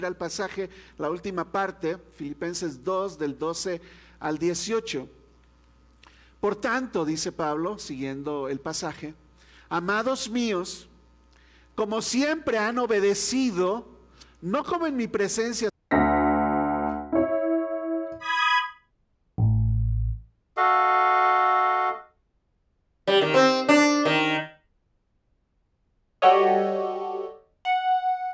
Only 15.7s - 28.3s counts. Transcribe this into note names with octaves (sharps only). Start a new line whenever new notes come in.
D2 A#6 B6
E4 C#5
B5 D#6 G#6
A1
F#4 A4 D#5 F5
G3
D#3
C4
D4
D#3
G3 F#4 G4 A4 C#5 D#5
F#5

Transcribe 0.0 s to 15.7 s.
al pasaje, la última parte, Filipenses 2 del 12 al 18. Por tanto, dice Pablo, siguiendo el pasaje, amados míos, como siempre han obedecido, no como en mi presencia